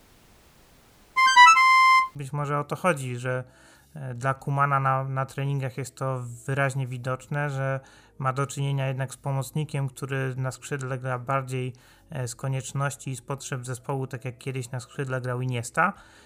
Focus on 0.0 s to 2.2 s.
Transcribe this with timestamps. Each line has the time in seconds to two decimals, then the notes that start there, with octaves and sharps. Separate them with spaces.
1.17 C6
1.27 G6
1.36 B5
1.46 E6
1.56 C6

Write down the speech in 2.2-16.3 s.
Być może o to chodzi, że dla Kumana na, na treningach jest to wyraźnie widoczne, że ma do czynienia jednak z pomocnikiem, który na skrzydle gra bardziej e, z konieczności i z potrzeb zespołu, tak jak kiedyś na skrzydle grał Iniesta